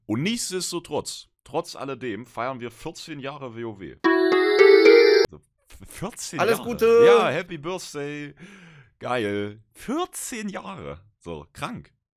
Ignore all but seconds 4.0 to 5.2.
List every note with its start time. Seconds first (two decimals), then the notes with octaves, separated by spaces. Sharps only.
4.04 E4 F#4
4.32 F#4 G#4
4.59 G4 A4
4.85 G#4 A#4